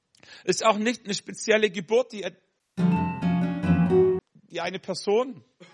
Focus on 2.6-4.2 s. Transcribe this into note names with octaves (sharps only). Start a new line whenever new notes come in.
D3 F3 G3
C3 A5
F3 C#4
C#4 D4
E3 F3 A#3 C4 C#4
G#2 F#4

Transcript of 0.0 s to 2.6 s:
Ist auch nicht eine spezielle Geburt, die